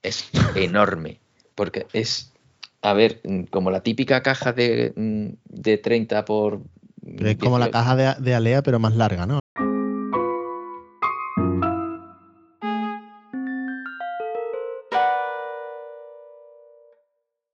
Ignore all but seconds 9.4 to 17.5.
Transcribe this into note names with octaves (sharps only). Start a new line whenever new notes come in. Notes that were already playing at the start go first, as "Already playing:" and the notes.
G#3 C4 D6 A#6
F4 B4 B5 C#6
C6 C#6 D#6 C7
F#2 F3
E4 F5 E6
A3 G#4
C4
A6
G6
F6
F5
A4
A#4
C5
A#4 B4 D5 F#5